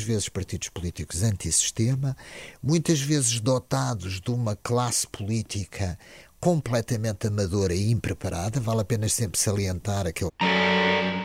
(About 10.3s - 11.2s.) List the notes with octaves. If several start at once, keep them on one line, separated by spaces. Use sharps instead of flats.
F#2 A4 D5 A#5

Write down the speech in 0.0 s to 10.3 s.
vezes partidos políticos antissistema, muitas vezes dotados de uma classe política completamente amadora e impreparada. Vale a pena sempre salientar aquele